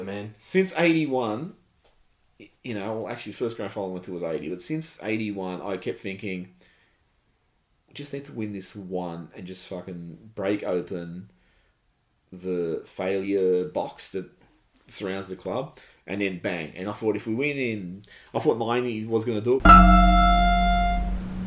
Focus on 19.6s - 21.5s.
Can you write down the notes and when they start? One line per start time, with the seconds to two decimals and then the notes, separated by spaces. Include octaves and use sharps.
19.65 F#1 F#3 F5 E6 F6